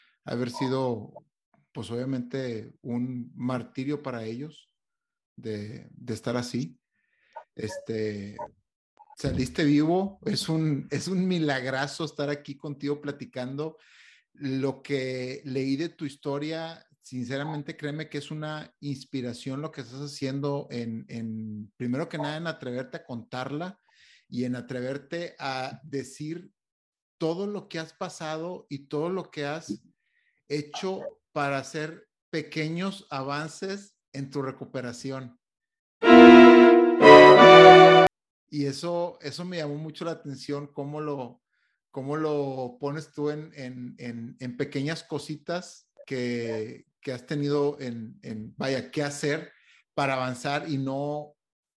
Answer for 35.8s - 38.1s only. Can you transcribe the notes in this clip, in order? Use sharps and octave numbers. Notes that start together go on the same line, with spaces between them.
B3 E4 F4 A#4
D3 F#4 C5 D#5 B5
E3 F#4 D5 F#5